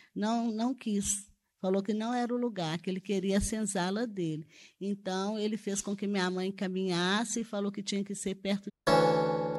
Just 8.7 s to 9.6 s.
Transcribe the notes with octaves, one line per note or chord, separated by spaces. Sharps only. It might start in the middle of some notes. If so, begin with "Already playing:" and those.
D2 D3 E3 C#4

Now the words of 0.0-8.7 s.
não, não quis. Falou que não era o lugar, que ele queria a senzala dele. Então, ele fez com que minha mãe caminhasse e falou que tinha que ser perto